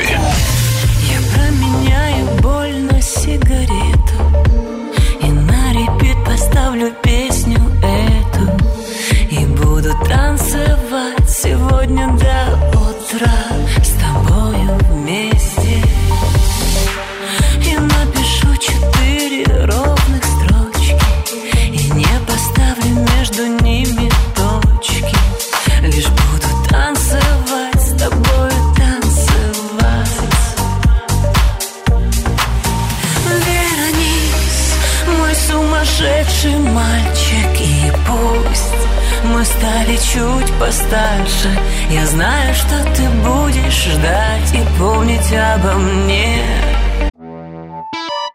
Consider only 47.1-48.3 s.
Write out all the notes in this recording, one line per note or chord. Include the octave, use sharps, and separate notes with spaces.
E2
A5
E4
D5 A#5 B5